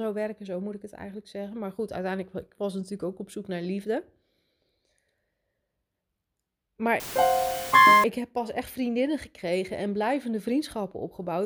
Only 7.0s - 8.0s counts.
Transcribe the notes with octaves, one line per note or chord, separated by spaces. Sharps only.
C5 F5 F#5
C6 C#6 G#6 A6
G#3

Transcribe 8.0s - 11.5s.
ik heb pas echt vriendinnen gekregen en blijvende vriendschappen opgebouwd